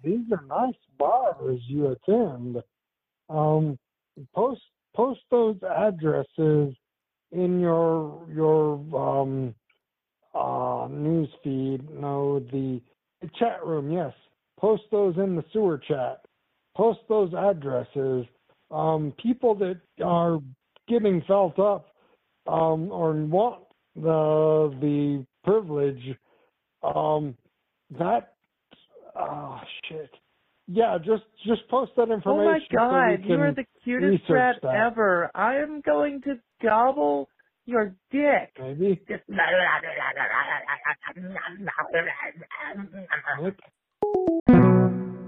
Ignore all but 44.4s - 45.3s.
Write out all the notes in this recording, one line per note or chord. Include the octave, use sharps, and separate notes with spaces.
B2 F3 F#3 B3